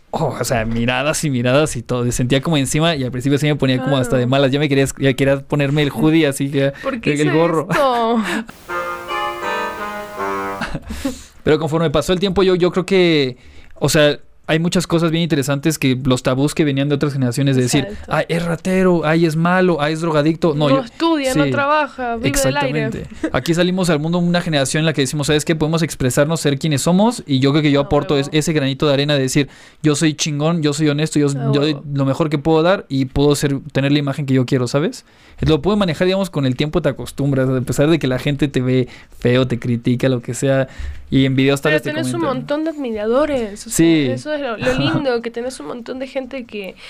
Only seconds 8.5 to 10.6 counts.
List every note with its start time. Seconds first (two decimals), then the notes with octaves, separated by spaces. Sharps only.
8.69 A#2 F3
9.08 F4 G#4 D5
9.42 G3 A3 D#4 A4 B4
9.78 G#3
10.17 G2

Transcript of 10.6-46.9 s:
Pero conforme pasó el tiempo, yo, yo creo que, o sea, hay muchas cosas bien interesantes que los tabús que venían de otras generaciones de decir, Exacto. ay, es ratero, ay, es malo, ay, es drogadicto. No, No, yo- estudia, no trabaja, vive del aire. Exactamente. Aquí salimos al mundo una generación en la que decimos, ¿sabes qué? Podemos expresarnos, ser quienes somos. Y yo creo que yo aporto es- ese granito de arena de decir, yo soy chingón, yo soy honesto, yo, yo doy lo mejor que puedo dar y puedo ser, tener la imagen que yo quiero, ¿sabes? Lo puedo manejar, digamos, con el tiempo te acostumbras, a pesar de que la gente te ve feo, te critica, lo que sea. Y en videos tal vez te tenés un montón de admiradores. o sea, Sí. Eso es lo, lindo, que tenés un montón de gente que,